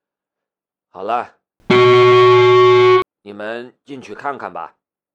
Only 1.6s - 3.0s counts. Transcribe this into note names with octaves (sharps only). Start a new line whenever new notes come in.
F#4 D#5